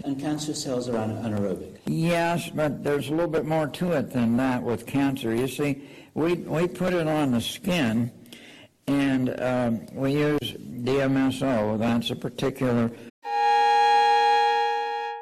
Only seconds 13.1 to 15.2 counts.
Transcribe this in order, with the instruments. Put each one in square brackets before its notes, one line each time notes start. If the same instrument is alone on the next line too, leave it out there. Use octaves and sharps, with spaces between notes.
[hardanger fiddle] A#4 G#5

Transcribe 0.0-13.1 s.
And cancer cells are ana- anaerobic. Yes, but there's a little bit more to it than that with cancer. You see, we we put it on the skin, and um, we use DMSO. That's a particular